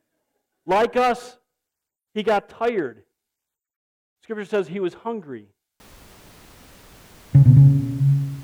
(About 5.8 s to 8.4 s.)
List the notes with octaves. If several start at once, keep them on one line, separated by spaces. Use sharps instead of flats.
C#3
B2
C#3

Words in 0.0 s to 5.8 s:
Like us, he got tired. Scripture says he was hungry,